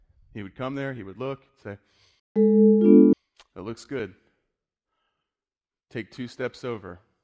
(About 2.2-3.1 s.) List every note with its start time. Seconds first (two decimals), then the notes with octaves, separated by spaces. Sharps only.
2.36 G#3 A4
2.81 B3 D4 F4